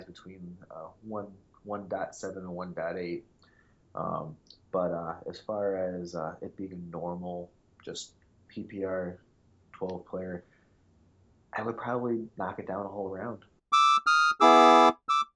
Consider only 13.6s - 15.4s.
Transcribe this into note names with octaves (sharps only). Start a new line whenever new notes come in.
D6 E6
D#6 F6
B3 E4 G#4 D6 E6
D6 E6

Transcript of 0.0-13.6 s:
between uh, one one dot seven and one dot eight. Um, but uh, as far as uh, it being a normal, just PPR twelve player, I would probably knock it down a whole round.